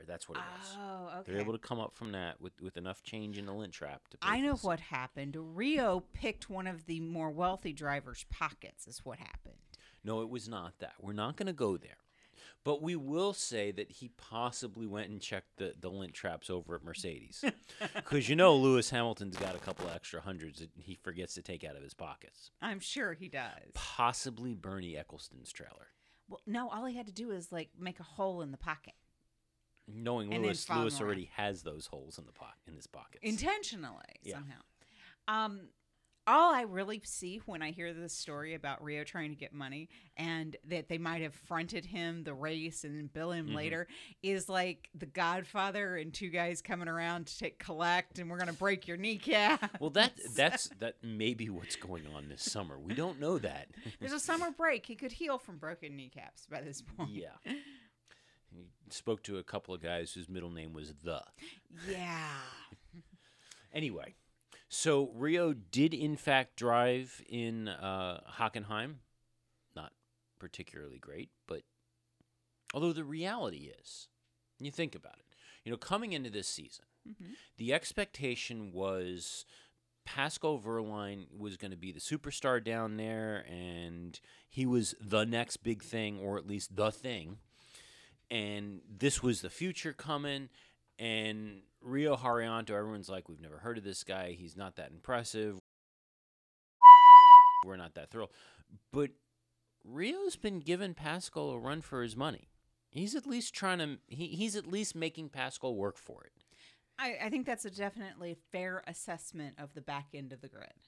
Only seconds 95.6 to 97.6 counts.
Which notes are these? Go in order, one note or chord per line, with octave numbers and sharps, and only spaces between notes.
B5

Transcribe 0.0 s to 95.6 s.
That's what it was. Oh, okay. They're able to come up from that with, with enough change in the lint trap to. I know what happened. Rio picked one of the more wealthy drivers' pockets. Is what happened. No, it was not that. We're not going to go there. But we will say that he possibly went and checked the, the lint traps over at Mercedes. Because you know Lewis Hamilton's got a couple extra hundreds that he forgets to take out of his pockets. I'm sure he does. Possibly Bernie Ecclestone's trailer. Well, no, all he had to do is like make a hole in the pocket Knowing And Lewis, Lewis already has those holes in the po- in his pockets. intentionally Yeah. somehow. Um, all I really see when I hear this story about Rio trying to get money and that they might have fronted him the race and bill him mm-hmm. later is like the Godfather and two guys coming around to take collect and we're gonna break your kneecap. well, that that's that may be what's going on this summer. We don't know that. There's a summer break. He could heal from broken kneecaps by this point. yeah. He spoke to a couple of guys whose middle name was the. Yeah. Anyway, so Rio did in fact drive in uh, Hockenheim. Not particularly great, but although the reality is, you think about it, you know, coming into this season, the expectation was Pascal Wehrlein was going to be the superstar down there, and he was the next big thing, or at least the thing. And this was the future coming. And Rio Haryanto, everyone's like, we've never heard of this guy. He's not that impressive.